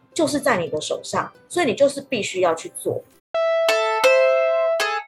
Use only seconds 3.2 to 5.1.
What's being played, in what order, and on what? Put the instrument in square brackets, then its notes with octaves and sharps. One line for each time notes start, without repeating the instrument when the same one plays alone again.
[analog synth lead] E5
[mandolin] A4
C5
G#4 A4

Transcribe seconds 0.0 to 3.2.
就是在你的手上，所以你就是必须要去做。